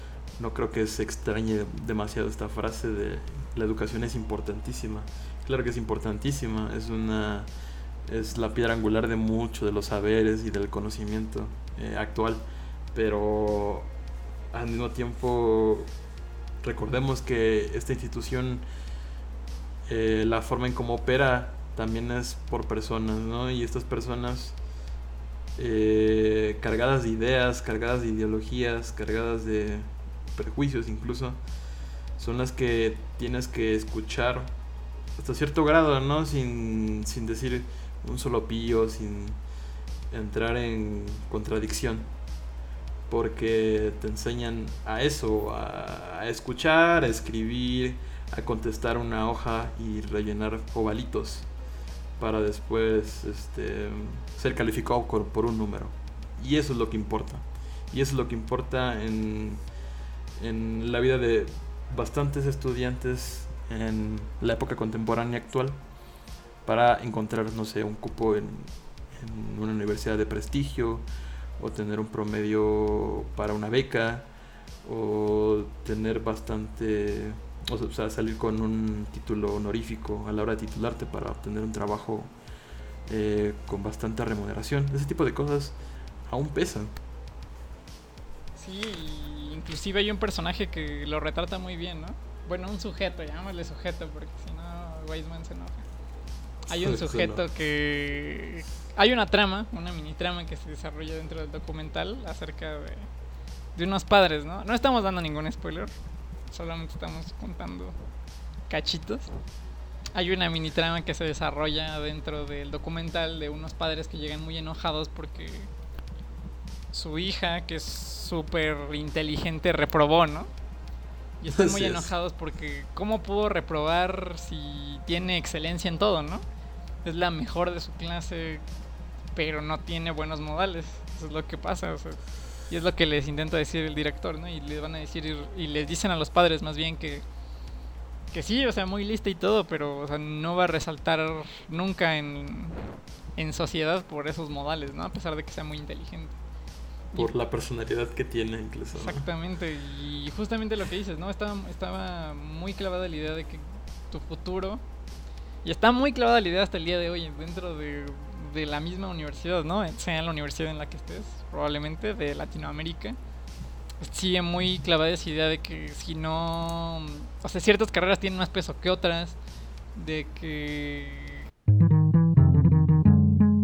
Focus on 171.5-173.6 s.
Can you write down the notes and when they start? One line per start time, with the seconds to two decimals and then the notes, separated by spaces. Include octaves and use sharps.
171.68 G#2
171.80 E3
171.91 D#3
172.14 E3
172.37 F2 C3 D#3
172.54 D3
172.65 E3
172.72 D#3
172.89 D#3
173.05 F#2 D3 G#3
173.40 G#3